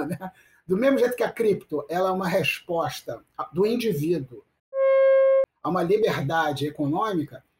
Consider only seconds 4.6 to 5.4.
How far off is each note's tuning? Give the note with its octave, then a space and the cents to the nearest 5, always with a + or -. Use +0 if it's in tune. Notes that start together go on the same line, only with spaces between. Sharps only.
C5 +45